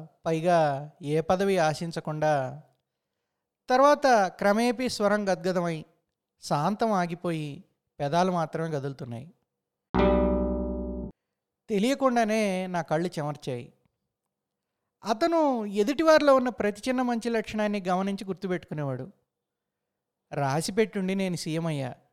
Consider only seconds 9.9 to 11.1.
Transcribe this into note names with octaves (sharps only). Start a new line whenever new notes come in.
B1 G3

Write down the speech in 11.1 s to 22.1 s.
తెలియకుండానే నా కళ్ళు చెమర్చాయి. అతను ఎదుటివారిలో ఉన్న ప్రతి చిన్న మంచి లక్షణాన్ని గమనించి గుర్తుపెట్టుకునేవాడు. రాసి పెట్టుండి నేను సీఎం అయ్యా